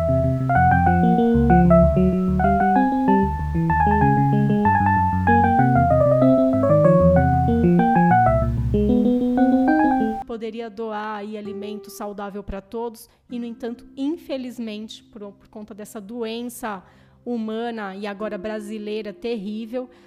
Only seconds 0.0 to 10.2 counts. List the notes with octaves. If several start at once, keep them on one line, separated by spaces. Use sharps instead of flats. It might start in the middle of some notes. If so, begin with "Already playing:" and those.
Already playing: E2 E5
C3
C3
C3
F5
F2 F#5
F2 G5
F3 F#5
A#3
A#3
C#2
F3 F#5
C#2
E5
D2
F#3
F#3
D2
F#5
G3 F5
G3 F#5
C4 G#5
C4
G3 A5
D2
D2
E3
D#2 A5
G#5
G#3 A5
C#3 G#5
C#3
G#3
G#3
G2 A5
G#5
G2
A5
F#2
F#2
A#3 G#5
A#3 G5
C3 F#5
E2 F5
C3 D#5
D5
C3
D#5
C4 E5
C4
G#2 E5
C#5
D#3 D5
F3 C#5
E2
C3 F#5
E2
A#3
F3
A#3 G5
F3 G#5
A#2 F#5
C2 E5
A#2
C2
G#3
B3
B3
B3
C4 F#5
C4
D#4 G5
C4 G#5
G5
A3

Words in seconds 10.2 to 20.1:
poderia doar aí alimento saudável para todos, e no entanto, infelizmente, por, por conta dessa doença humana e agora brasileira terrível,